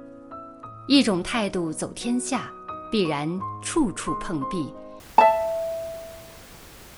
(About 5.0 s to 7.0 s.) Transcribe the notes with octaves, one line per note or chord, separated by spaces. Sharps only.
E5 A5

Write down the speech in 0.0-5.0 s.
一种态度走天下，必然处处碰壁，